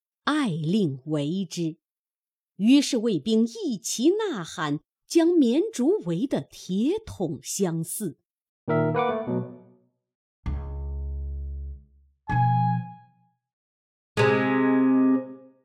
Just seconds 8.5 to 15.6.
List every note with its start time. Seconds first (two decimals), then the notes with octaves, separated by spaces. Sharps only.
8.68 A#2 D#3 A#4 E5
8.94 A#3 B4 F#5 D6
9.09 A3
9.27 B2 F#3
10.46 C#2
12.29 B2 F3 G#5
14.17 C3 G#3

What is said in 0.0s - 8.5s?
艾令为之，于是魏兵一齐呐喊，将绵竹围得铁桶相似。